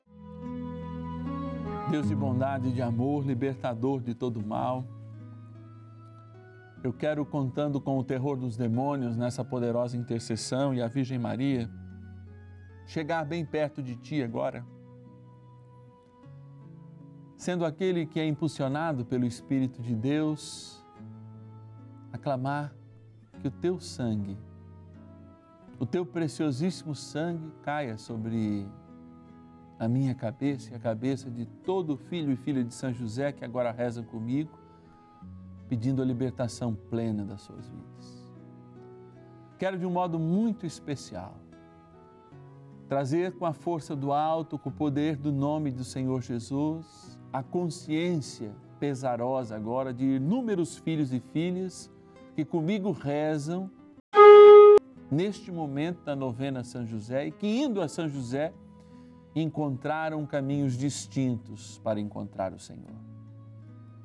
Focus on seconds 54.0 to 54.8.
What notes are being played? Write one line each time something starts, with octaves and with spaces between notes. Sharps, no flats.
G#4